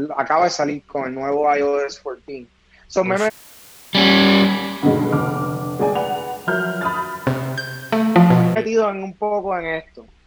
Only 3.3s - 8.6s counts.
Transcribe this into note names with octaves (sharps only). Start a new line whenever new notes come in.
G3 C#4
G2 B2 D3 D#3 F#3 G#3
F1 D3 D6 F6
G#3 G#4 D5 G5 G#5
B4 F#5 F7
F3 F#3 A#4 E5 F6 G6
B5 D#6 F6 A6
C3
G6
A3
F3
B2